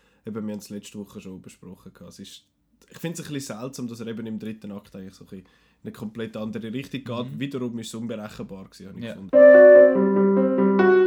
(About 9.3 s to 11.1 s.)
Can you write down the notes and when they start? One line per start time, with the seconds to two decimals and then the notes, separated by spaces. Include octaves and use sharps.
9.33 C4 D5
9.54 F#4
9.75 C4
9.95 G3
10.16 G3
10.37 C4
10.58 G3
10.79 F#4